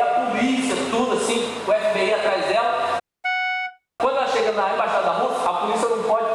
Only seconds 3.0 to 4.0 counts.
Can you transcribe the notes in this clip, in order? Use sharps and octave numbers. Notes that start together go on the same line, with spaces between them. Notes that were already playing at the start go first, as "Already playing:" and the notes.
F#5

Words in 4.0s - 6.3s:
quando ela chega na embaixada da Rússia, a polícia não pode